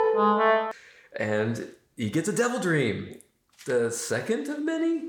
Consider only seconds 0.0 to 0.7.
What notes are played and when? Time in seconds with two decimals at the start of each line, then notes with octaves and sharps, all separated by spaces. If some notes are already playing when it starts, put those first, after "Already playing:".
Already playing: A4 B4
0.16 G#3
0.38 A3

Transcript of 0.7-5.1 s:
And he gets a devil dream, the second of many.